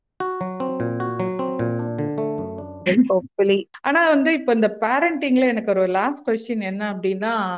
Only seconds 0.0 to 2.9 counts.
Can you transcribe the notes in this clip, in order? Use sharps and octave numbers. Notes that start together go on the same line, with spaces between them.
F#4
F#3
C4
A#2
F#4
F#3
C4
A#2
D4
D3
A3
F#2
D4